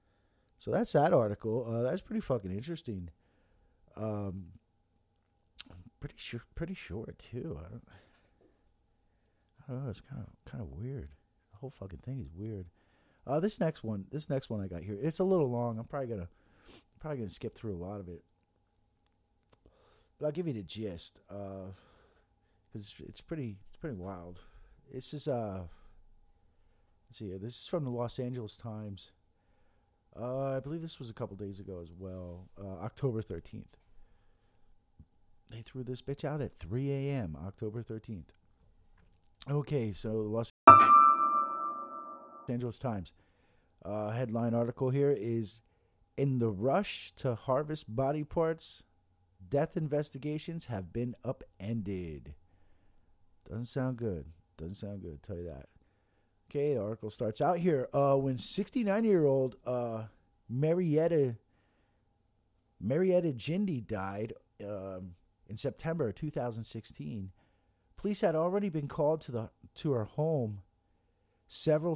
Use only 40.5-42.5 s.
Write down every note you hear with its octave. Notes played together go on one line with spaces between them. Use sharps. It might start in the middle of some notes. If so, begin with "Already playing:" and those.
D6 E6